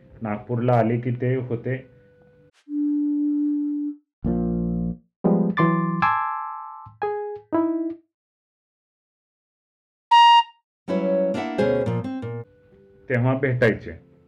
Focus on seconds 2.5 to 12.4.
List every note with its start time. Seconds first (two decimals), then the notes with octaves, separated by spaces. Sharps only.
2.68 D4
4.24 A#1 A#2 E3 F3
5.24 F3 G3 G#3 B3
5.57 E3 F#3 C6 D6 A6
6.02 G#5 A5 C6 D6 E6 G#6
7.02 G#4 G#5
7.53 D#4 E4
10.11 A#5
10.88 F#3 G3 C#4 E4 B4 C#5
11.34 A#3 D4 E4 C#5 E5 F#5
11.58 D2 B2 C#4 G#4 C5
11.86 A#2 F3
12.04 C4
12.22 A#2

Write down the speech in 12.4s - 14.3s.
तेव्हा भेटायचे.